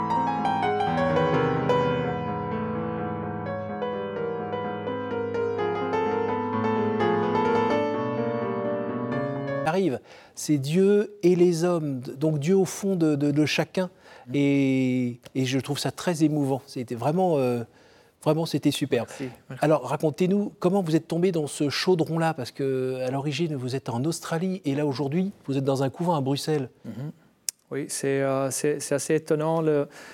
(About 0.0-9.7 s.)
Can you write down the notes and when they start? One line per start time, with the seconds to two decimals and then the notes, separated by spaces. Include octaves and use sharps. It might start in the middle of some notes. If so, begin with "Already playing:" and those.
Already playing: G#2 E3 A3 C4 A#5 B5
0.10 A#5
0.16 C4
0.27 G#5
0.38 G#2
0.45 G5
0.62 G#3 F#5
0.80 G5
0.87 E2
0.97 C#5
1.09 D#3
1.16 B4
1.33 C3 A#4
1.56 G#3
1.69 B4
1.80 E2
2.04 G#2
2.28 G#2
2.51 A3
2.75 E3
2.98 G#2
3.22 G#2
3.46 G#2 C#5
3.69 G#2
3.82 B4
3.93 G3
4.16 E3 A#4
4.40 G#2
4.53 B4
4.64 G#2
4.87 C4 B4
5.11 G#2 A#4
5.34 G#3 A#4
5.58 F3 G#4
5.75 G#4
5.81 C4
5.93 A4
6.06 G#2
6.11 A#4
6.28 B3 A4
6.53 A2
6.64 A4
6.76 G#3
7.00 F3 G#4
7.23 B3
7.35 A4
7.45 A2 A#4
7.55 A4
7.70 D4 A4
7.94 B2
8.17 A#3
8.42 G3
8.65 D4
8.89 B2
9.12 C#3 D5
9.36 C#3
9.47 C#5